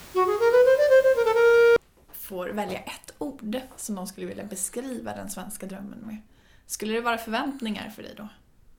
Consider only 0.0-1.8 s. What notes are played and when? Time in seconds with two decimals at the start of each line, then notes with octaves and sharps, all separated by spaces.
0.15 F#4
0.27 G#4
0.39 A#4
0.52 B4
0.65 C5
0.78 D5
0.90 C5
1.03 C5
1.16 A#4
1.25 A4
1.35 A#4